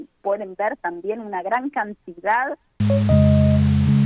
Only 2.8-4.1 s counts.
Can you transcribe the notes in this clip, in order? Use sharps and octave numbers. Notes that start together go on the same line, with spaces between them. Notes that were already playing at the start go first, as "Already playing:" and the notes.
Already playing: G#2 G#3
C#5
F2 C#3 G#3 D#5
C#3 G#3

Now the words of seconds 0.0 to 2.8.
pueden ver también una gran cantidad